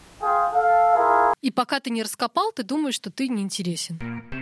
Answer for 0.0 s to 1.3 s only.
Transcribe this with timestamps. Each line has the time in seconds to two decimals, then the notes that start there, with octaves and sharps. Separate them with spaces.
0.21 F4 G#4 G5
0.53 A4 F5
0.95 E4 F4 G#4 A#4